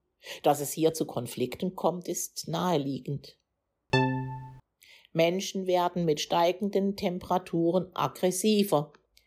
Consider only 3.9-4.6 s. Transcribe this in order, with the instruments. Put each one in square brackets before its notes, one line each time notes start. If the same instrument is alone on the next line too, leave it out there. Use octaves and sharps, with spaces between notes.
[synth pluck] C3 A5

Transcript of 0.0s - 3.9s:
Dass es hier zu Konflikten kommt, ist naheliegend.